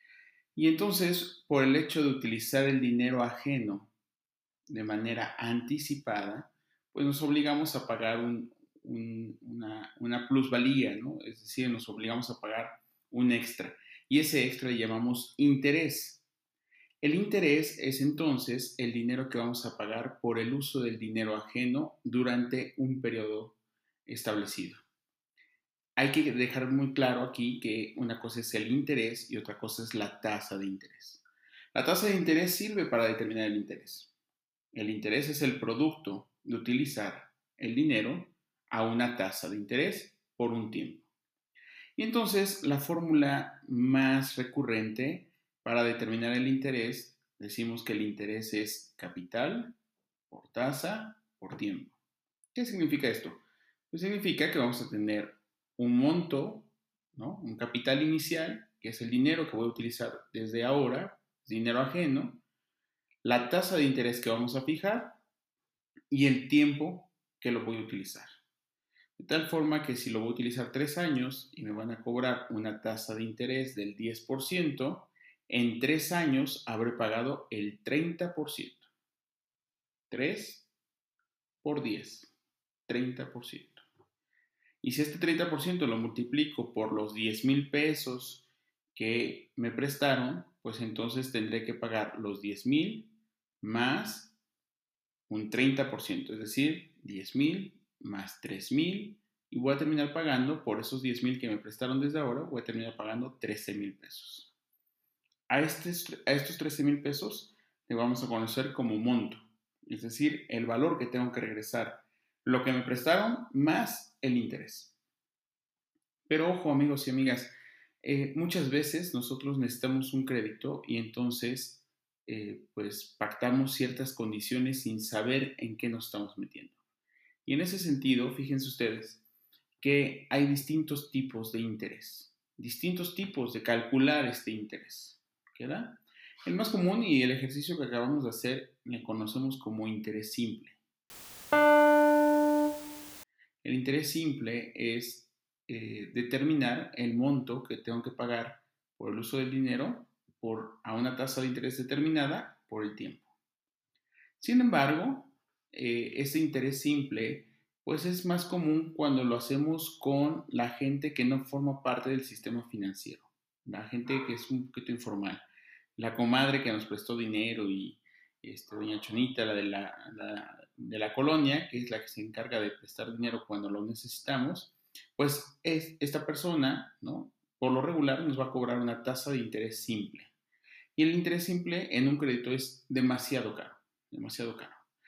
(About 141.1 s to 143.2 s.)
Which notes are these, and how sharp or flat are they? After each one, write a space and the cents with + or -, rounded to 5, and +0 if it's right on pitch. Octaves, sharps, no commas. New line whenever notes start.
D4 +20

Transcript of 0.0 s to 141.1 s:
Y entonces, por el hecho de utilizar el dinero ajeno de manera anticipada, pues nos obligamos a pagar una, plusvalía, ¿no? Es decir, nos obligamos a pagar un extra. Y ese extra le llamamos interés. El interés es entonces el dinero que vamos a pagar por el uso del dinero ajeno durante un periodo establecido. Hay que dejar muy claro aquí que una cosa es el interés y otra cosa es la tasa de interés. La tasa de interés sirve para determinar el interés. El interés es el producto de utilizar el dinero a una tasa de interés por un tiempo. Y entonces la fórmula más recurrente para determinar el interés, decimos que el interés es capital por tasa por tiempo. ¿Qué significa esto? Pues significa que vamos a tener un monto, ¿no? un capital inicial, que es el dinero que voy a utilizar desde ahora, dinero ajeno, la tasa de interés que vamos a fijar y el tiempo que lo voy a utilizar. De tal forma que si lo voy a utilizar tres años y me van a cobrar una tasa de interés del 10%, en tres años habré pagado el 30%. 3 por 10, 30%. Y si este 30% lo multiplico por los 10 mil pesos que me prestaron, pues entonces tendré que pagar los 10 mil más un 30%, es decir, 10 mil más 3 mil y voy a terminar pagando por esos 10 mil que me prestaron desde ahora, voy a terminar pagando 13 mil pesos. A, a estos 13 mil pesos le vamos a conocer como monto, es decir, el valor que tengo que regresar, lo que me prestaron más el interés. Pero ojo amigos y amigas, eh, muchas veces nosotros necesitamos un crédito y entonces eh, pues pactamos ciertas condiciones sin saber en qué nos estamos metiendo. Y en ese sentido, fíjense ustedes que hay distintos tipos de interés, distintos tipos de calcular este interés. El más común y el ejercicio que acabamos de hacer le conocemos como interés simple.